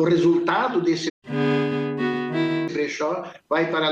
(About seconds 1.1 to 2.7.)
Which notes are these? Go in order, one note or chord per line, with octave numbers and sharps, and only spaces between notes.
D3 B3 G#4
B3 F#4
D#3 E4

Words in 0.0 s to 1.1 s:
resultado desse